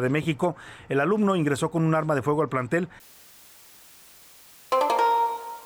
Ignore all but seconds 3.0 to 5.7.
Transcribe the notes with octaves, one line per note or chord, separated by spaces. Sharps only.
C4
D4
A#3
A#4